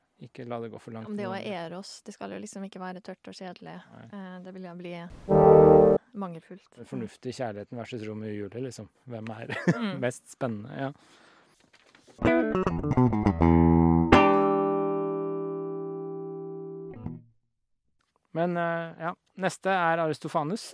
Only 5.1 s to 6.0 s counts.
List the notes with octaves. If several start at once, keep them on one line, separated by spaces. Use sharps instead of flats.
D#2 D#3 G3 A4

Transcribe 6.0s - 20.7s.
mangelfullt. Den fornuftige kjærligheten versus Romeo og Julie, liksom. Hvem er Mm. mest spennende? Ja. Men eh, ja, neste er Aristofanes.